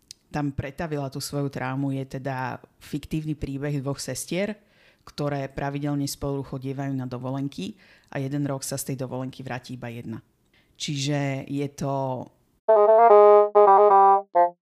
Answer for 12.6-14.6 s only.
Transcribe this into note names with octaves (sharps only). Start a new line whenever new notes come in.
A3
G#3
A3
A#3
G#3
G#3
G3
G#3
G3
F3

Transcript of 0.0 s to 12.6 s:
tam pretavila tú svoju traumu, je teda fiktívny príbeh dvoch sestier, ktoré pravidelne spolu chodievajú na dovolenky a jeden rok sa z tej dovolenky vráti iba jedna. Čiže je to